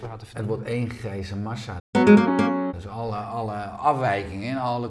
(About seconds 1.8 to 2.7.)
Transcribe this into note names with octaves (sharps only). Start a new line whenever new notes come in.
F#3 B3
G#3
A#3
C#4
A#3